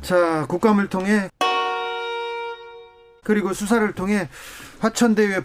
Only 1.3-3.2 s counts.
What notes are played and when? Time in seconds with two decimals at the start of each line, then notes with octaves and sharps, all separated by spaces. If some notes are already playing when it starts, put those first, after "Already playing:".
1.41 F#4 A#4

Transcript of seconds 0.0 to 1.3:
자, 국감을 통해